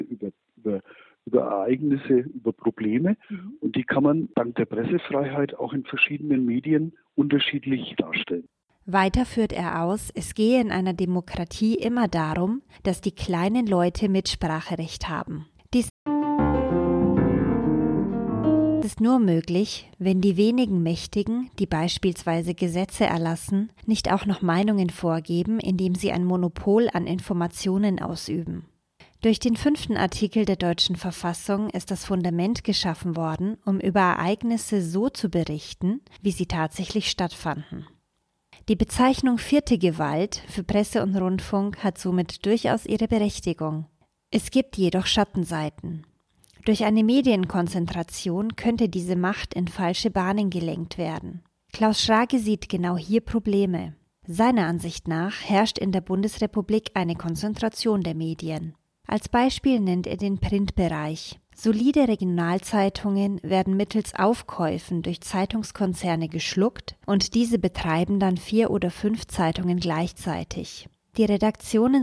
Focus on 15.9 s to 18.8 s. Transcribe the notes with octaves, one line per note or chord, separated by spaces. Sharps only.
D4
D4
D2
C4
F3
C4
G2
A1
D3
A#3
D#3
A#3
G3
A#3
A2
D#4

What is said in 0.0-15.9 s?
über, über, über Ereignisse, über Probleme. Mhm. Und die kann man dank der Pressefreiheit auch in verschiedenen Medien unterschiedlich darstellen. Weiter führt er aus, es gehe in einer Demokratie immer darum, dass die kleinen Leute Mitspracherecht haben. Dies